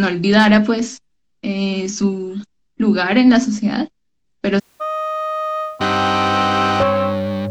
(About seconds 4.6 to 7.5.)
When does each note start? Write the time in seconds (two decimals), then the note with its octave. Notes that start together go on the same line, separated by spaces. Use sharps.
4.81 D#5
5.81 G2 C4 D#4 G4 F#5
6.80 C#5